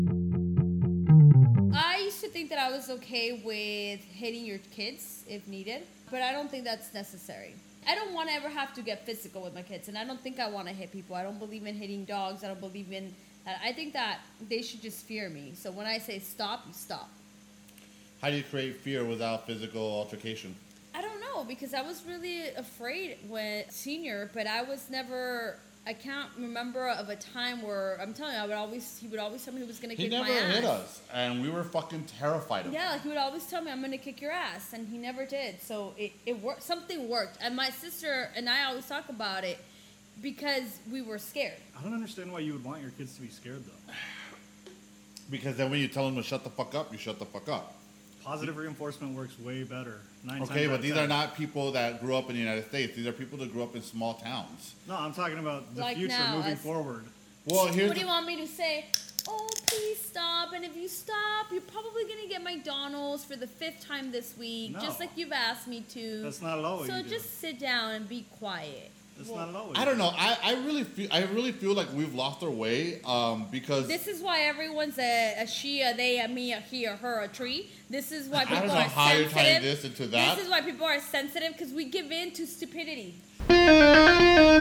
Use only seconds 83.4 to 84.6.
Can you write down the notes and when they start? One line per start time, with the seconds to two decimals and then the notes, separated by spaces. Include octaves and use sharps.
83.50 F4
83.67 D#4
83.81 D4
83.94 D#4
84.07 F4
84.20 F4
84.37 D#4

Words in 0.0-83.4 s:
Used to think that I was okay with hitting your kids if needed, but I don't think that's necessary. I don't want to ever have to get physical with my kids, and I don't think I want to hit people. I don't believe in hitting dogs. I don't believe in that. I think that they should just fear me. So when I say stop, you stop. How do you create fear without physical altercation? I don't know because I was really afraid when senior, but I was never. I can't remember of a time where I'm telling you, I would always he would always tell me he was gonna He kick never my ass. He never hit us, and we were fucking terrified of Yeah, him. like he would always tell me I'm gonna kick your ass, and he never did. So it it worked. Something worked, and my sister and I always talk about it because we were scared. I don't understand why you would want your kids to be scared though. Because then when you tell them to shut the fuck up, you shut the fuck up. Positive reinforcement works way better. Nine Okay, but these 10. are not people that grew up in the United States. These are people that grew up in small towns. No, I'm talking about the Like future now, moving as- forward. Well, here's what do you want me to say? Oh, please stop. And if you stop, you're probably going to get McDonald's for the fifth time this week, No. just like you've asked me to. That's not at all what So you do. just sit down and be quiet. That's Well, not at all. I don't know. I, I really feel I really feel like we've lost our way um, because This is why everyone's a, a she, a they, a me, a he, a her, a tree. This is why I people don't know are how you're sensitive. tying this into that. This is why people are sensitive because we give in to stupidity.